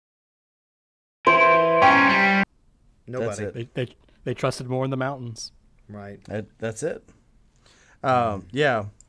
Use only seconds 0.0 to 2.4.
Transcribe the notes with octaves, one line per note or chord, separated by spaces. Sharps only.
E3 C5
C#4 D#4 G5 C#6
G3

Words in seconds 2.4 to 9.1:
Nobody. They, they, they trusted more in the mountains. Right. That, that's it. Um, yeah,